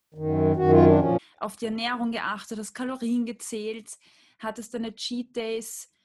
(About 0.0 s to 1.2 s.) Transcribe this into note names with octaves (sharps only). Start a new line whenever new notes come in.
F#2 D#3
F#2 D#3 F#4
F4
D4
A#2 F3 C#4